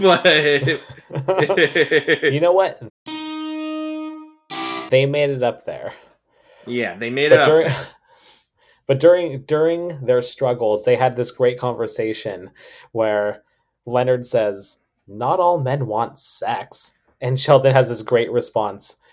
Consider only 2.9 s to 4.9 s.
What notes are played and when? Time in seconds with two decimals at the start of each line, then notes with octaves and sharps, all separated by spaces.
3.07 D#4
4.52 E4 G4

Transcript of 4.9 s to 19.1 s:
They made it up there. Yeah, they made But it during, up. but during during their struggles, they had this great conversation where Leonard says, "Not all men want sex," and Sheldon has this great response.